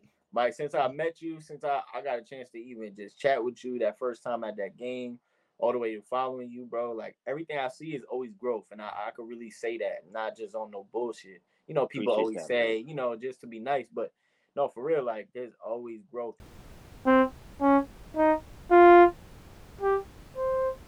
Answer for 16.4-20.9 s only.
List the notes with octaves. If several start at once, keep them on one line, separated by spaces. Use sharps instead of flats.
C4
C#4
D#4
F4
G4
C5